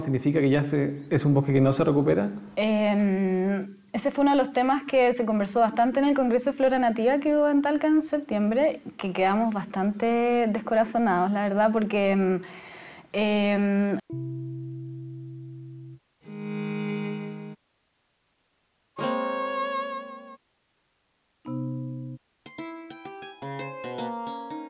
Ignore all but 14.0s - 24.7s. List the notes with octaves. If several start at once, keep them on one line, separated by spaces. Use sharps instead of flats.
C3 E4
D#3 G#3
G#3 A#3 C4 C#5
C3 B3 D#4
C6
E4
G5
G4
G#5
C#3
C5
B2
A#3
C#4
D#4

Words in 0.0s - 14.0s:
¿significa que ya se, es un bosque que no se recupera? Eh ese fue uno de los temas que se conversó bastante en el Congreso de Flora Nativa que hubo en Talca en septiembre, que quedamos bastante descorazonados, la verdad, porque em, em,